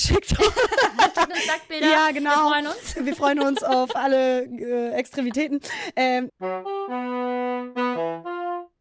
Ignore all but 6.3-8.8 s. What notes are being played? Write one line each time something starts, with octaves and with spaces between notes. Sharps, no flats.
F#3
G4
B3
B3
E3
F4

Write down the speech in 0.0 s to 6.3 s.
schickt uns. Nacktbilder. Ja, genau. Wir freuen uns. Wir freuen uns auf alle äh, Extremitäten. Ähm,